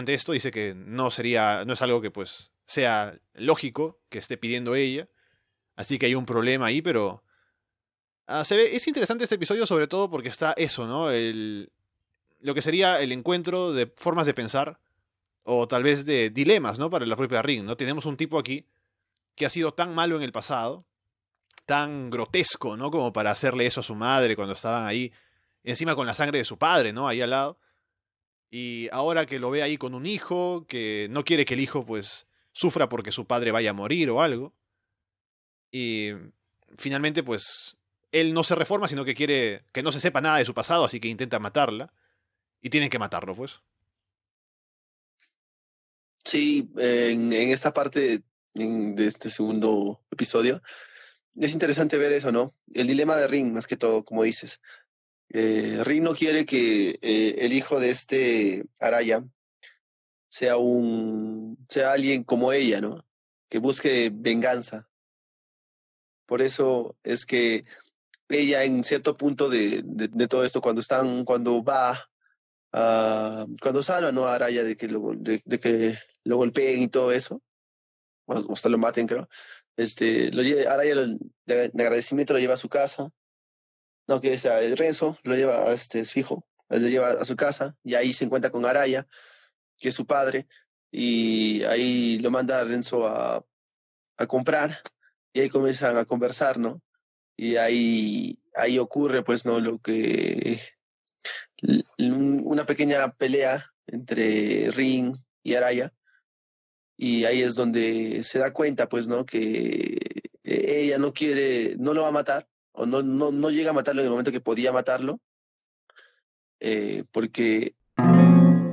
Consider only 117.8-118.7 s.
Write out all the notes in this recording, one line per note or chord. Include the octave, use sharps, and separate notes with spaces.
B2 F3 A3 C4 C#4